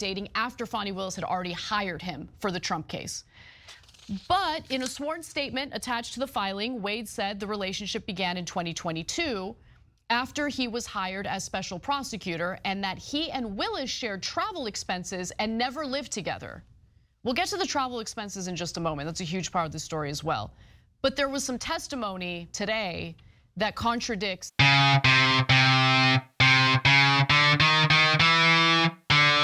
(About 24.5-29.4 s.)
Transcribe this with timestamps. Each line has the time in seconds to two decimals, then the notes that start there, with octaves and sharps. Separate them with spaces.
24.60 C#3
25.05 C3
25.50 C3
26.41 C3
26.86 C#3
27.30 D3
27.60 D#3
27.90 D#3
28.20 E3
29.11 D3